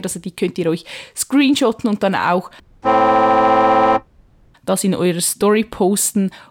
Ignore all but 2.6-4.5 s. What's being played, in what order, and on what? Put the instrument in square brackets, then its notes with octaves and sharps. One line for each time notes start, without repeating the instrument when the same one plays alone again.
[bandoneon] A2 C4